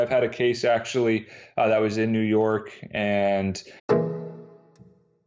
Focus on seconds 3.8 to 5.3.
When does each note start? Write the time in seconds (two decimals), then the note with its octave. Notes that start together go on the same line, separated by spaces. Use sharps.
3.89 A#2 C#3 E3 G#3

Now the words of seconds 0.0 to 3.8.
I've had a case actually uh, that was in New York and